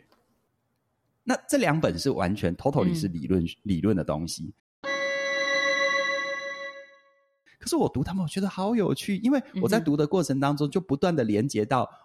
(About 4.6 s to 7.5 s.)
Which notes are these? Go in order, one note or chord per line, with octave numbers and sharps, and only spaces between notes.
C#5 B6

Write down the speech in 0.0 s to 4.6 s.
嗯、那这两本是完全 totally 是理论、嗯、理论的东西。